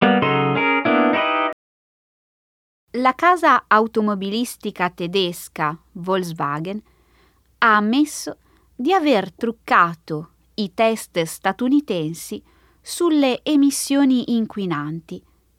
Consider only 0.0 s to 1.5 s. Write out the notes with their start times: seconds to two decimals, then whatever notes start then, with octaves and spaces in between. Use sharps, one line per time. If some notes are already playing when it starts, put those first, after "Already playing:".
0.02 G3 A#3 B3
0.22 C#3 F#3 D#4 A4 C6
0.55 C#4 G#4 A#4
0.85 A#3 B3 D4 E4
1.13 D#4 E4 G4 B4 D#5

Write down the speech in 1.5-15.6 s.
La casa automobilistica tedesca Volkswagen ha ammesso di aver truccato i test statunitensi sulle emissioni inquinanti,